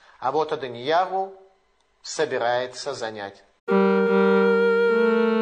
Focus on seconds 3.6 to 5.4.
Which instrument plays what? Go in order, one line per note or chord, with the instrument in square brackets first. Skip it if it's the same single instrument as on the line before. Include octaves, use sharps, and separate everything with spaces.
[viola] G3 [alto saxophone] A#4
[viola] G3
A3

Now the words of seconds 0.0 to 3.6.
А вот Аданьягу собирается занять